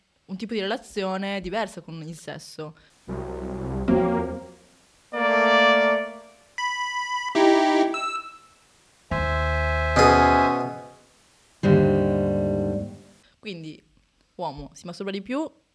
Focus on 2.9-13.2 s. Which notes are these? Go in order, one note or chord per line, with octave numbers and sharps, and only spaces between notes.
C2 F#3
E2 F3 F#3 A#3 C4
A3 A#3 D5
B5
D#4 E4 G4
E6
D#2 C5 E5 G#5
B2 C#4 G#4
D#2 G#2 D3 G3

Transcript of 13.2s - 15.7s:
Quindi uomo si masturba di più,